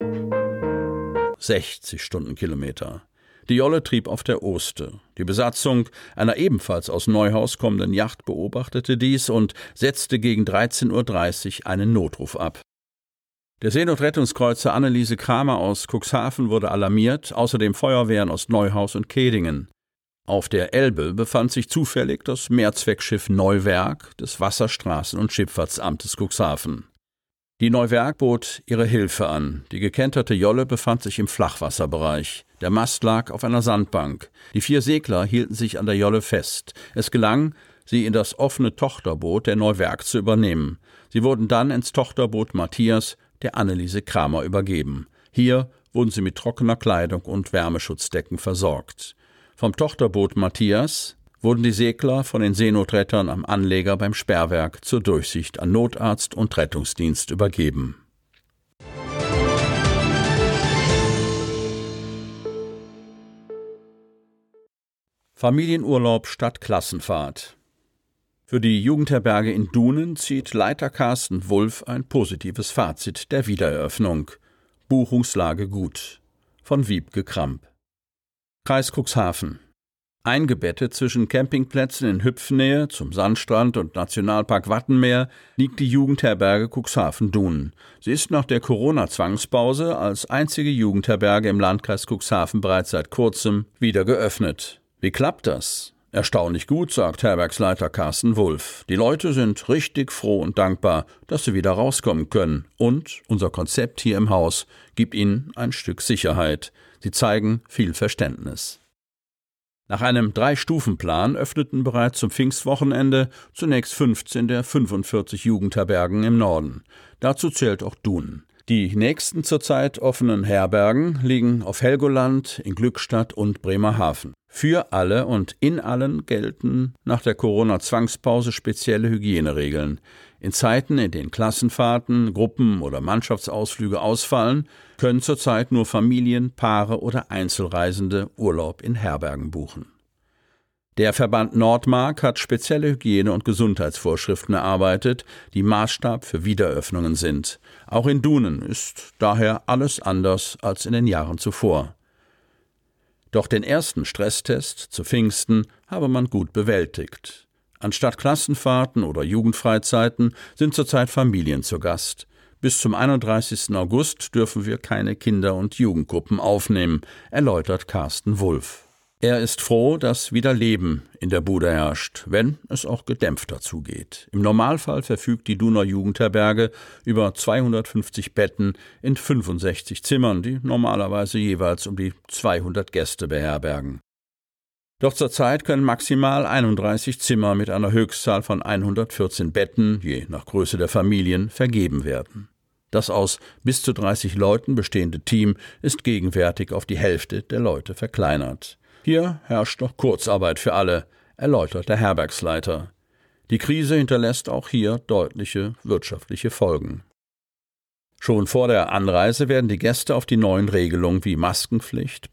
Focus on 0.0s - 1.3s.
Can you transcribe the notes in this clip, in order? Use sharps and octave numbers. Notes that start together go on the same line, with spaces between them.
A2 A3 D#4 A#4
C5
D#2 D#3 A3 D#4 A#4
A#4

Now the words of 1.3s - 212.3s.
60 Stundenkilometer. Die Jolle trieb auf der Oste. Die Besatzung einer ebenfalls aus Neuhaus kommenden Yacht beobachtete dies und setzte gegen 13.30 Uhr einen Notruf ab. Der Seenotrettungskreuzer Anneliese Kramer aus Cuxhaven wurde alarmiert, außerdem Feuerwehren aus Neuhaus und Kedingen. Auf der Elbe befand sich zufällig das Mehrzweckschiff Neuwerk des Wasserstraßen- und Schifffahrtsamtes Cuxhaven. Die Neuwerk bot ihre Hilfe an. Die gekenterte Jolle befand sich im Flachwasserbereich. Der Mast lag auf einer Sandbank. Die vier Segler hielten sich an der Jolle fest. Es gelang, sie in das offene Tochterboot der Neuwerk zu übernehmen. Sie wurden dann ins Tochterboot Matthias der Anneliese Kramer übergeben. Hier wurden sie mit trockener Kleidung und Wärmeschutzdecken versorgt. Vom Tochterboot Matthias wurden die Segler von den Seenotrettern am Anleger beim Sperrwerk zur Durchsicht an Notarzt und Rettungsdienst übergeben. Familienurlaub statt Klassenfahrt. Für die Jugendherberge in Dunen zieht Leiter Carsten Wulff ein positives Fazit der Wiedereröffnung. Buchungslage gut. Von Wiebke Kramp. Kreis Cuxhaven. Eingebettet zwischen Campingplätzen in Hüpfnähe zum Sandstrand und Nationalpark Wattenmeer liegt die Jugendherberge Cuxhaven-Dunen. Sie ist nach der Corona-Zwangspause als einzige Jugendherberge im Landkreis Cuxhaven bereits seit kurzem wieder geöffnet. Wie klappt das? Erstaunlich gut, sagt Herbergsleiter Carsten Wulff. Die Leute sind richtig froh und dankbar, dass sie wieder rauskommen können. Und unser Konzept hier im Haus gibt ihnen ein Stück Sicherheit. Sie zeigen viel Verständnis. Nach einem Drei-Stufen-Plan öffneten bereits zum Pfingstwochenende zunächst 15 der 45 Jugendherbergen im Norden. Dazu zählt auch Dun. Die nächsten zurzeit offenen Herbergen liegen auf Helgoland, in Glückstadt und Bremerhaven. Für alle und in allen gelten nach der Corona-Zwangspause spezielle Hygieneregeln. In Zeiten, in denen Klassenfahrten, Gruppen oder Mannschaftsausflüge ausfallen, können zurzeit nur Familien, Paare oder Einzelreisende Urlaub in Herbergen buchen. Der Verband Nordmark hat spezielle Hygiene- und Gesundheitsvorschriften erarbeitet, die Maßstab für Wiederöffnungen sind. Auch in Dunen ist daher alles anders als in den Jahren zuvor. Doch den ersten Stresstest zu Pfingsten habe man gut bewältigt. Anstatt Klassenfahrten oder Jugendfreizeiten sind zurzeit Familien zu Gast. Bis zum 31. August dürfen wir keine Kinder- und Jugendgruppen aufnehmen, erläutert Carsten Wulff. Er ist froh, dass wieder Leben in der Bude herrscht, wenn es auch gedämpfter zugeht. Im Normalfall verfügt die Duner Jugendherberge über 250 Betten in 65 Zimmern, die normalerweise jeweils um die 200 Gäste beherbergen. Doch zurzeit können maximal 31 Zimmer mit einer Höchstzahl von 114 Betten, je nach Größe der Familien, vergeben werden. Das aus bis zu 30 Leuten bestehende Team ist gegenwärtig auf die Hälfte der Leute verkleinert. Hier herrscht noch Kurzarbeit für alle, erläutert der Herbergsleiter. Die Krise hinterlässt auch hier deutliche wirtschaftliche Folgen. Schon vor der Anreise werden die Gäste auf die neuen Regelungen wie Maskenpflicht